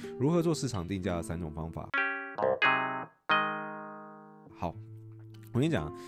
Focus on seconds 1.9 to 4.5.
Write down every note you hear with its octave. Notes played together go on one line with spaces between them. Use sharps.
C#4 G4
C2 G#2
C3 F#3 D#4 G#4
D#3 G#3 D#5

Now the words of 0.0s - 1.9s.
如何做市场定价的三种方法？